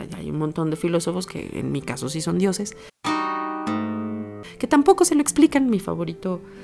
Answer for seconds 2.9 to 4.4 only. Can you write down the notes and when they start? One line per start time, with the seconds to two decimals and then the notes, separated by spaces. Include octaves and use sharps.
3.04 G3 D#4 F#4
3.67 G#2 A3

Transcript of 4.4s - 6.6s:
que tampoco se lo explican. Mi favorito,